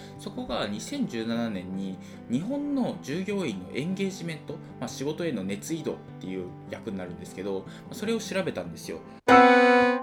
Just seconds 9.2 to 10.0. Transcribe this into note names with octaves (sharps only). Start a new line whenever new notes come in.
B3 C4 B4 F#5 E6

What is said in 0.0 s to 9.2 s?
そこが2017年に 日本の従業員のエンゲージメント、まあ、仕事への熱意度っていう役になるんですけどそれを調べたんですよ。